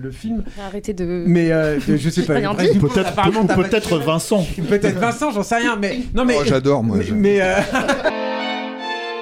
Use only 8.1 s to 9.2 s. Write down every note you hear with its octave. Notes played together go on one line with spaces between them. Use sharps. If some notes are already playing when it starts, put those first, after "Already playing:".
Already playing: A3 C4 D#4
F#5
A#3 F4 A4 A5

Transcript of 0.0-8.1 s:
le film. Arrêtez de. Mais euh, de- je sais pas. Peut-être pas- peut-être Vincent. Peut-être Vincent, j'en sais rien, mais non mais. Oh, j'adore, moi, Mais, euh,